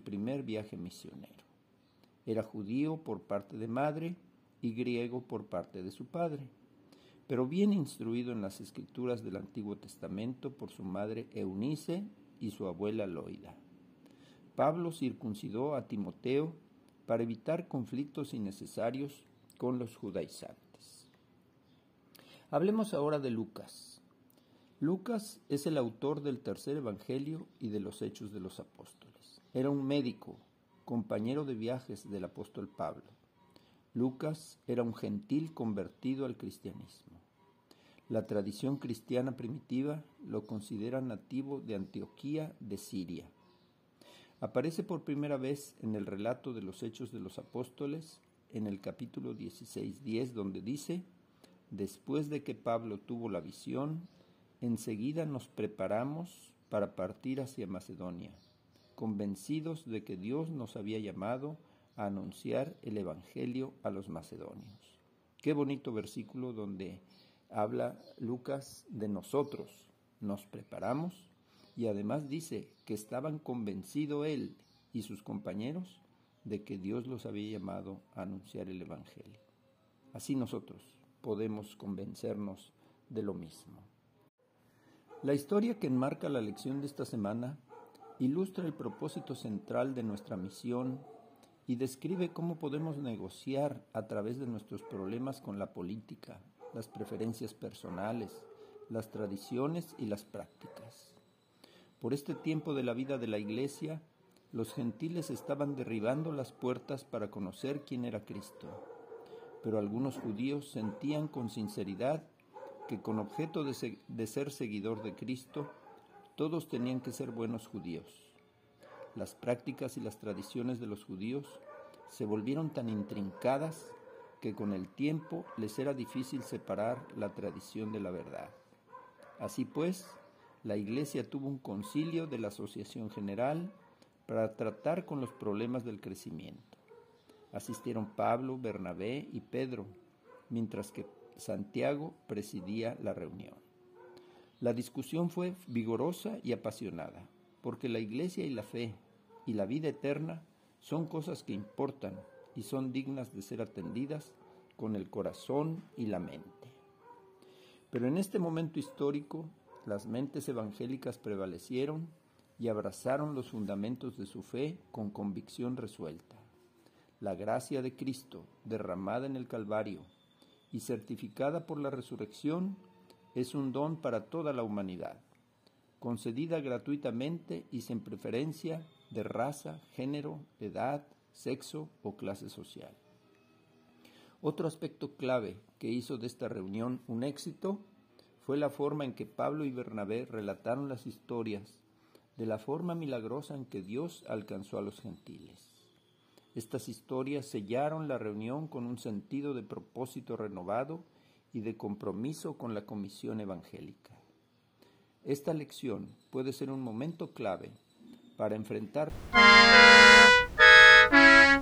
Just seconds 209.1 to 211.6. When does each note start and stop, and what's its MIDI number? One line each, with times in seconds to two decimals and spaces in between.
209.35 210.25 56
209.35 210.25 58
209.35 210.25 77
209.35 209.63 84
209.73 210.43 71
210.60 211.04 69
210.60 211.04 71
210.60 211.04 75
210.60 211.02 92
211.12 211.54 61
211.12 211.42 64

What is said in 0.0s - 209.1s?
primer viaje misionero. Era judío por parte de madre y griego por parte de su padre, pero bien instruido en las escrituras del Antiguo Testamento por su madre Eunice y su abuela Loida. Pablo circuncidó a Timoteo para evitar conflictos innecesarios con los judaizantes. Hablemos ahora de Lucas. Lucas es el autor del tercer Evangelio y de los Hechos de los Apóstoles. Era un médico, compañero de viajes del apóstol Pablo. Lucas era un gentil convertido al cristianismo. La tradición cristiana primitiva lo considera nativo de Antioquía de Siria. Aparece por primera vez en el relato de los Hechos de los Apóstoles, en el capítulo 16.10, donde dice, después de que Pablo tuvo la visión, enseguida nos preparamos para partir hacia Macedonia, convencidos de que Dios nos había llamado a anunciar el Evangelio a los macedonios. Qué bonito versículo donde habla Lucas de nosotros. Nos preparamos y además dice que estaban convencidos él y sus compañeros de que Dios los había llamado a anunciar el Evangelio. Así nosotros podemos convencernos de lo mismo. La historia que enmarca la lección de esta semana ilustra el propósito central de nuestra misión y describe cómo podemos negociar a través de nuestros problemas con la política, las preferencias personales, las tradiciones y las prácticas. Por este tiempo de la vida de la Iglesia, los gentiles estaban derribando las puertas para conocer quién era Cristo, pero algunos judíos sentían con sinceridad que con objeto de, ser seguidor de Cristo, todos tenían que ser buenos judíos. Las prácticas y las tradiciones de los judíos se volvieron tan intrincadas que con el tiempo les era difícil separar la tradición de la verdad. Así pues, la Iglesia tuvo un concilio de la Asociación General para tratar con los problemas del crecimiento. Asistieron Pablo, Bernabé y Pedro, mientras que Santiago presidía la reunión. La discusión fue vigorosa y apasionada, porque la iglesia y la fe y la vida eterna son cosas que importan y son dignas de ser atendidas con el corazón y la mente. Pero en este momento histórico, las mentes evangélicas prevalecieron y abrazaron los fundamentos de su fe con convicción resuelta. La gracia de Cristo, derramada en el Calvario, y certificada por la resurrección, es un don para toda la humanidad, concedida gratuitamente y sin preferencia de raza, género, edad, sexo o clase social. Otro aspecto clave que hizo de esta reunión un éxito fue la forma en que Pablo y Bernabé relataron las historias de la forma milagrosa en que Dios alcanzó a los gentiles. Estas historias sellaron la reunión con un sentido de propósito renovado y de compromiso con la comisión evangélica. Esta lección puede ser un momento clave para enfrentar